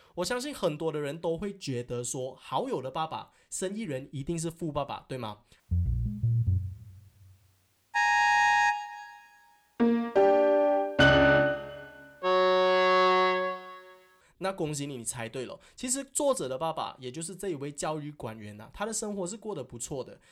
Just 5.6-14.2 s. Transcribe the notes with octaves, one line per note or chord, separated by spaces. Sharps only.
F2
A#1
G#3
A#2
F#2
G#5 A#5
A#3
D4 G4
C#2 D4 F#6 F#7
F#3 C#5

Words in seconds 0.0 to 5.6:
我相信很多的人都会觉得说，好友的爸爸生意人一定是富爸爸，对吗？